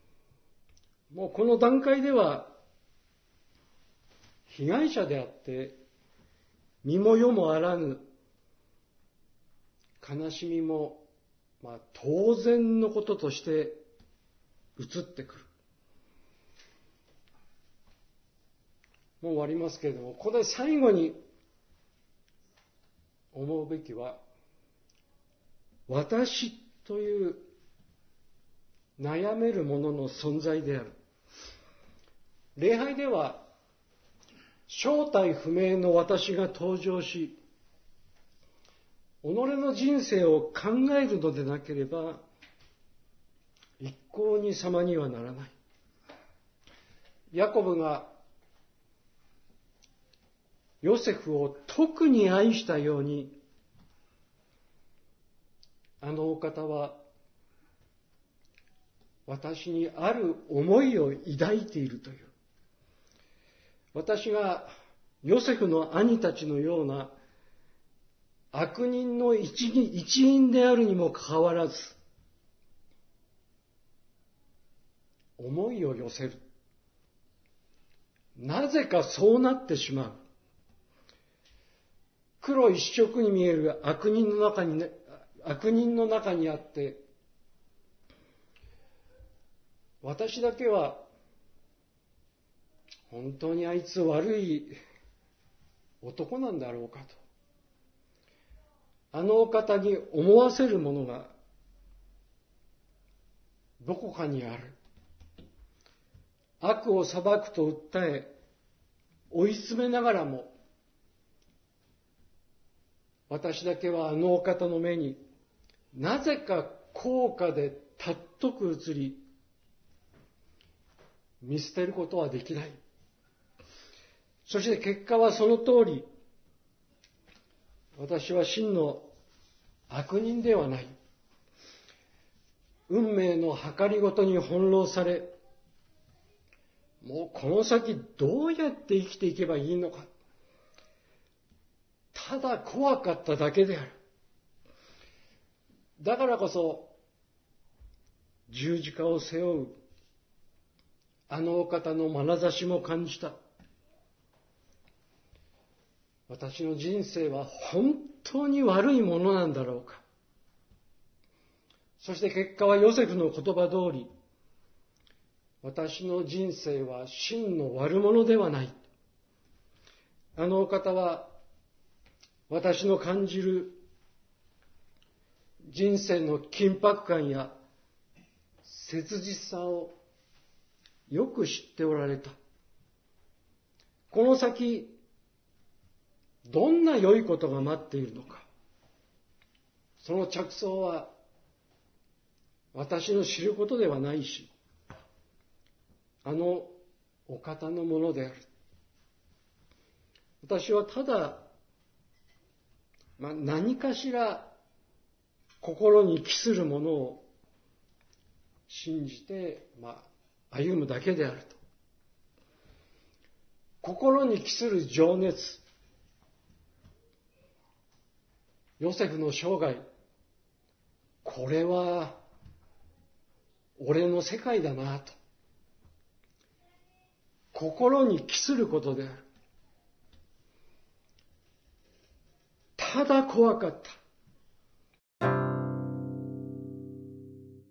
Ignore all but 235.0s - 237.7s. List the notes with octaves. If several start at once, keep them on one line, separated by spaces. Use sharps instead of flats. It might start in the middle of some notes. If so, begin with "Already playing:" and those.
G2 C3 F4